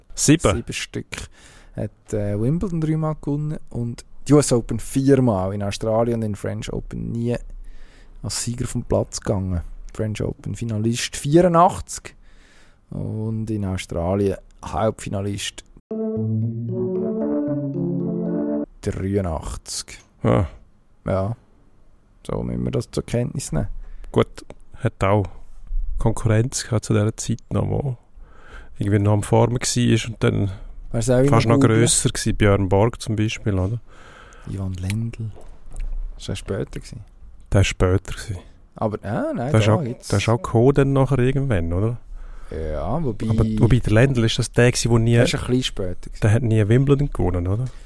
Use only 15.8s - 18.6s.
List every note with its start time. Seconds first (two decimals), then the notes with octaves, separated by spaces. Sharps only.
15.91 A3
16.17 A2
16.42 A#2
16.69 F#3
16.96 A3
17.21 D4
17.47 C#3
17.74 F3
18.00 A3
18.26 D4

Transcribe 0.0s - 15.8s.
Sieben? Sieben Stück. Hat äh, Wimbledon dreimal gewonnen und die US Open viermal. In Australien und in French Open nie als Sieger vom Platz gegangen. French Open Finalist 84 und in Australien Halbfinalist